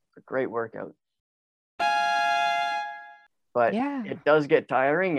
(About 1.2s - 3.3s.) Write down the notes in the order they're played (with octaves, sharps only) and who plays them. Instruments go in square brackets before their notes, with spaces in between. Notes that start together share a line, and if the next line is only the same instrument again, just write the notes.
[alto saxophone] F5 [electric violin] G#5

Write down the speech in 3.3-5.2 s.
But yeah. it does get tiring.